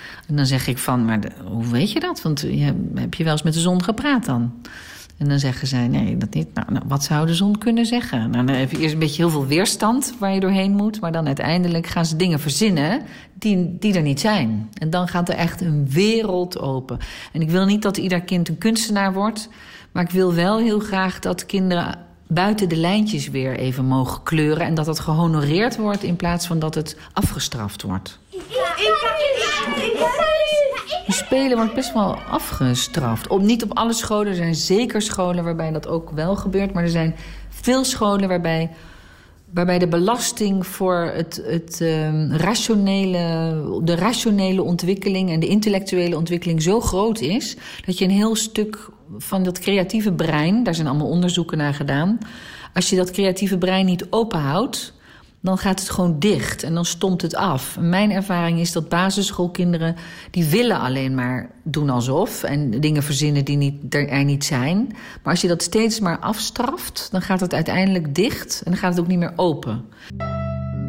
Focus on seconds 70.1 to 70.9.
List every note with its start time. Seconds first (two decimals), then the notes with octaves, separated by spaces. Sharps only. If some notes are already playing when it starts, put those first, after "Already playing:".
Already playing: E2 C3 G3
70.20 E5
70.73 C3 F3 G#3 C#4